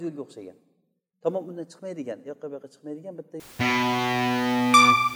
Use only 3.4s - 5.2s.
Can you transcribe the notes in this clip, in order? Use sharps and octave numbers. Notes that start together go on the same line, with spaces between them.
B2
D6